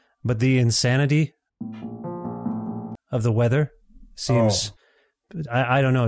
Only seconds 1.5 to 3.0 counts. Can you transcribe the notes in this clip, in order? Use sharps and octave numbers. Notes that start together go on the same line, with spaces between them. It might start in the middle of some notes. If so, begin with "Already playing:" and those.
A2
A#1
F3
A#1
A2
A#1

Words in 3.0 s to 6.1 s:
of the weather seems. I, I don't know.